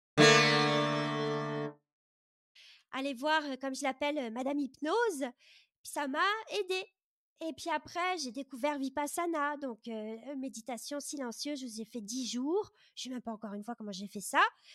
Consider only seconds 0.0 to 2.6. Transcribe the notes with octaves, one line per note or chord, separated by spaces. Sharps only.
D3 A3 A#3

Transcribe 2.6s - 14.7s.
allée voir, comme je l'appelle, Madame Hypnose, ça m'a aidée. Et puis après, j'ai découvert Vipassana, donc méditation silencieuse, je vous ai fait dix jours. Je ne sais même pas encore une fois comment j'ai fait ça,